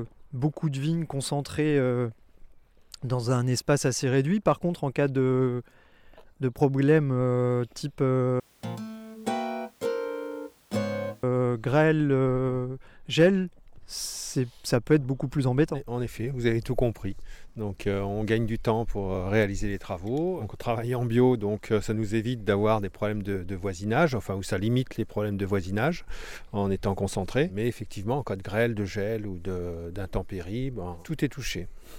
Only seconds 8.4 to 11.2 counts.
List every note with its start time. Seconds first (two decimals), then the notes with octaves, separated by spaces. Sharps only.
8.63 A#2 F3
8.77 A3
9.26 A#3 F#4 B4 E5 G5
9.81 D4 A4 A#4 C5
10.71 G#2 C#3 B3 F4 C5 C#5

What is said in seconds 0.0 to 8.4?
beaucoup de vignes concentrées dans un espace assez réduit. Par contre, en cas de, de problème type